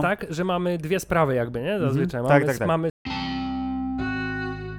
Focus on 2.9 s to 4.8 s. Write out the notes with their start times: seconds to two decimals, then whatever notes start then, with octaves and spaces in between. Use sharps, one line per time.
3.06 C2 C4 A5
3.98 G#1 F#4